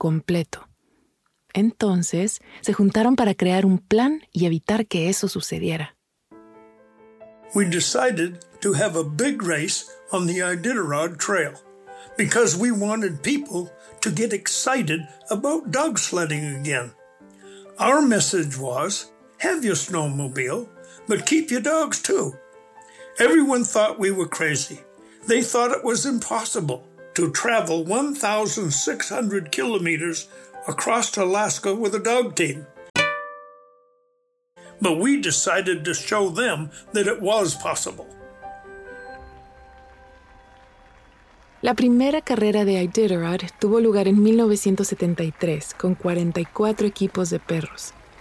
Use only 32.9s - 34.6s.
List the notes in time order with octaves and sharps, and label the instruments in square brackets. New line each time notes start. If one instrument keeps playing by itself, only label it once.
[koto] B4 D5